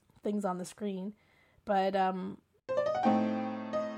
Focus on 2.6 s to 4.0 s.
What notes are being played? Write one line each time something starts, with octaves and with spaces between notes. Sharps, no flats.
C5
D5
D#5
F#5
A2 A3 C4 D#4 G5
D#5